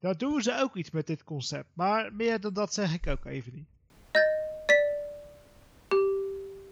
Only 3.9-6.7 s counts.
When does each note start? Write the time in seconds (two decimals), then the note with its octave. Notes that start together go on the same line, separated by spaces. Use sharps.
4.15 D#5 G6 A6
4.69 D5 B6
5.91 G4